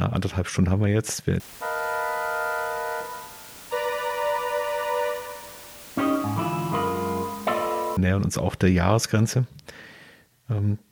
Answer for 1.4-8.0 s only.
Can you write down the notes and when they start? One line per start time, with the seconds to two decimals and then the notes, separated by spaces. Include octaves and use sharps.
1.61 A#4 B4 D#5 F5 A5 B5
3.71 B4 D5 A#5
5.97 C#4 D#4 G4 C5 D#5
6.24 G#2
6.36 D3 E3 E4 F4
6.71 F#2 G3 G#3 F4 A#4 B5
7.47 A#3 F4 A4 B4 D5 D#5